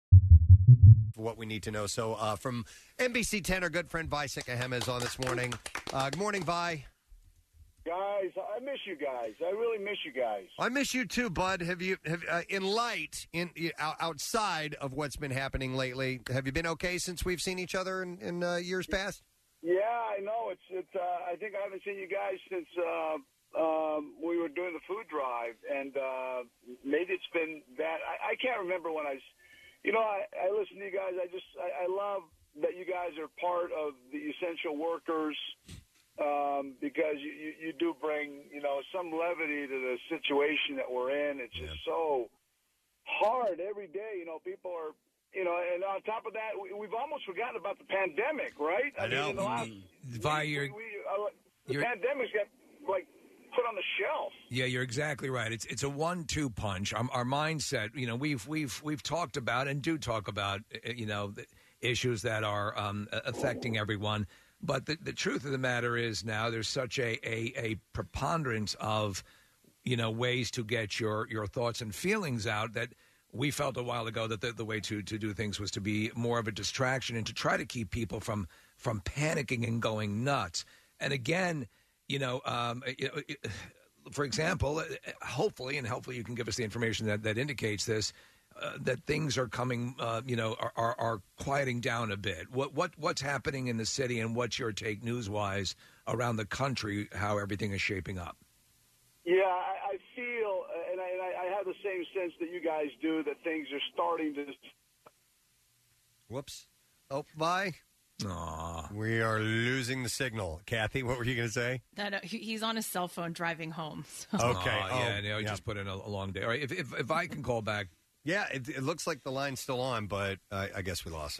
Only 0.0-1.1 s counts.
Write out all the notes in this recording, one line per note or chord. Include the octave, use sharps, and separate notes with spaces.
F#2
E2
F#2
B2
F#2
A2